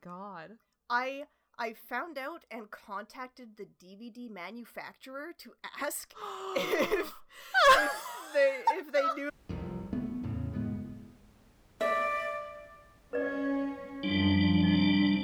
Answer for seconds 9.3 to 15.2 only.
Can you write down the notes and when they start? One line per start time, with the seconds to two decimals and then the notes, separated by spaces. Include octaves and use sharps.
9.49 F1 C2 F2
9.93 A3 B3
10.23 E2 A2 C#3
10.53 F#1 A2 G#3 B3
11.81 D5 E5
13.13 C#4 B4 D5
14.03 F#2 F3 G3 D4
14.63 C3 C4 D#4